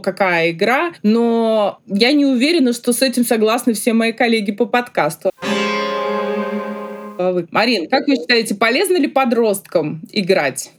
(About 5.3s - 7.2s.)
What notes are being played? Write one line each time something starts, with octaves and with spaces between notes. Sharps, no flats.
F3 G3 G#3 C#4 G#4 C5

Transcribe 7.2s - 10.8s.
А вы? Марин, как вы считаете, полезно ли подросткам играть?